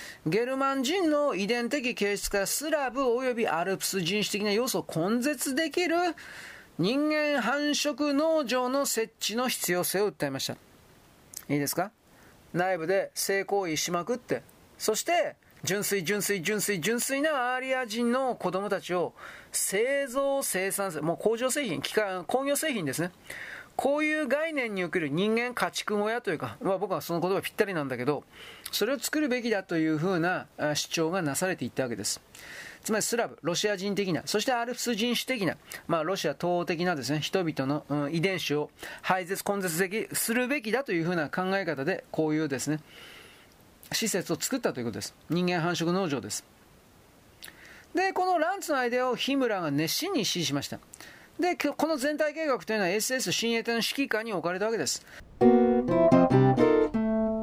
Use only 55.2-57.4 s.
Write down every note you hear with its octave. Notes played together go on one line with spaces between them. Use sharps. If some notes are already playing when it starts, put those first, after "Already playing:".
A#3 B3 F#4
F3 E4
F2 F3 C4 F4 D#5
C3 G3 D4 G4
D4 D#4 F4 F#4 A4 A#4
A3